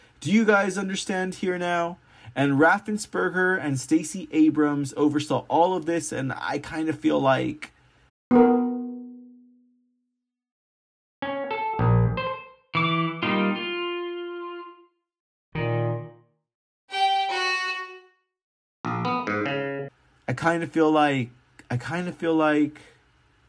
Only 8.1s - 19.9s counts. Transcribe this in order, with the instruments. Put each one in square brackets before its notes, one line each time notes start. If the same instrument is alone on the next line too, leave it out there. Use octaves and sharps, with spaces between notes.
[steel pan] B3 A#4
[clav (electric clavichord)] C#4
A4
A#1
C5
[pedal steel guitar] E3 D6
G3 A#3 D#4 F4
F4
[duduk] A#2 [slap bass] D#3
[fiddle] G4 G5
F#4
[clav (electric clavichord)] A#1
B3
G#2
C#3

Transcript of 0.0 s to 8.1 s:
Do you guys understand here now? And Raffensperger and Stacey Abrams oversaw all of this, and I kind of feel like,